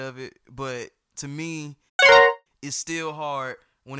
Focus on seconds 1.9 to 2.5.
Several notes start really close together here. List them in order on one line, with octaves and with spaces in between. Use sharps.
F#5 C#5 C6 A#4 A#5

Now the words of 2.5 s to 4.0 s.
it's still hard when